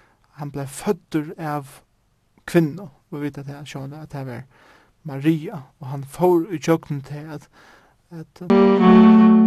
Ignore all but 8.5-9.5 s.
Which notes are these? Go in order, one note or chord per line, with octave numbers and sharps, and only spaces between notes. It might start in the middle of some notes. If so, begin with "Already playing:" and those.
Already playing: G3 A#3
F#3 A3